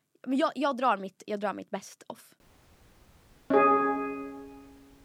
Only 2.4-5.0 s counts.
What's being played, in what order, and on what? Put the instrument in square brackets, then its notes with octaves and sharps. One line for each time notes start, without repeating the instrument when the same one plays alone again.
[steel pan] C#4 G#4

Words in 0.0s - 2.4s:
men jag, jag, drar mitt, jag drar mitt best off.